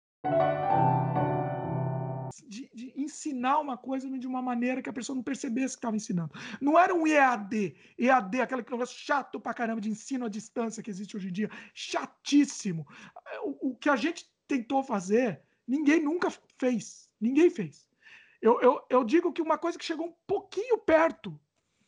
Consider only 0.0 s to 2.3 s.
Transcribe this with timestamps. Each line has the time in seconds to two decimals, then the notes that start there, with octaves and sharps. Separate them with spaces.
0.24 D2 F#5
0.32 E5
0.40 D5 F#5
0.63 G5
0.70 C3 E3 F#5 A5
1.15 D2 D5 F#5
1.61 C3 E3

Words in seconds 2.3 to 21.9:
de, de, ensinar uma coisa de uma maneira que a pessoa não percebesse que estava ensinando. Não era um EAD, EAD, aquele negócio chato pra caramba de ensino à distância que existe hoje em dia. Chatíssimo. O, o que a gente tentou fazer, ninguém nunca fez. Ninguém fez. Eu, eu, eu digo que uma coisa que chegou um pouquinho perto